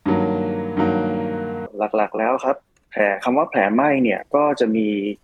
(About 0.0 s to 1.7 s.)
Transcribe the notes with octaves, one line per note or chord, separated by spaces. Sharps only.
G2 D#3 F#3 A#3
G2 D#3 F#3 A#3